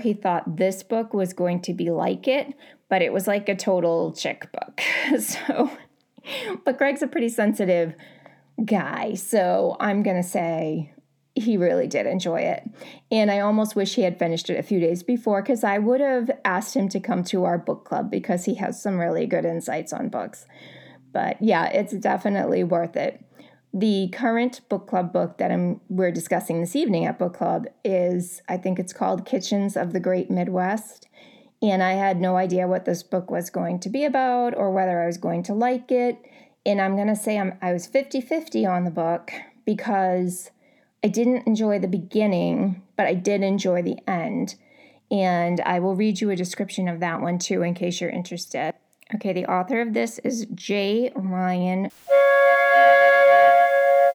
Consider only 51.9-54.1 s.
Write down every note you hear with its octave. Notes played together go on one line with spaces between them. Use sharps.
C#5 F5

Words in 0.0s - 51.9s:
he thought this book was going to be like it, but it was like a total chick book. so, but Greg's a pretty sensitive guy. So I'm going to say he really did enjoy it. And I almost wish he had finished it a few days before because I would have asked him to come to our book club because he has some really good insights on books. But yeah, it's definitely worth it. The current book club book that I'm, we're discussing this evening at book club is, I think it's called Kitchens of the Great Midwest. And I had no idea what this book was going to be about or whether I was going to like it. And I'm going to say I'm, I was 50 50 on the book because I didn't enjoy the beginning, but I did enjoy the end. And I will read you a description of that one too in case you're interested. Okay, the author of this is J. Ryan